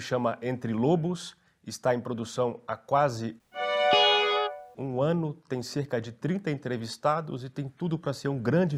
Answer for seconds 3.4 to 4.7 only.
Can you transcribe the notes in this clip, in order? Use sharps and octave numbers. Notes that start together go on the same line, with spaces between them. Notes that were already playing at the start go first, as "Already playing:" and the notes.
B4 D5 F#5
G#4